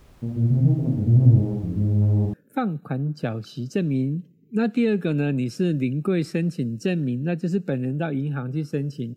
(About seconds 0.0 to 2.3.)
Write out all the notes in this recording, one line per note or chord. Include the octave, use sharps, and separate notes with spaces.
A#2
A#2
C3
D#3
C3
A#2
G#2
A#2
C3
A#2
G#2
F2
G#2